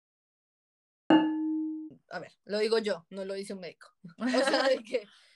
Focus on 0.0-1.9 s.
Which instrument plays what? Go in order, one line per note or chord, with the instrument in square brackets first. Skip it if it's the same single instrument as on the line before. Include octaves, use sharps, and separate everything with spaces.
[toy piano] D#4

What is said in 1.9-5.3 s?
a ver, lo digo yo, no lo dice un médico. O sea, de que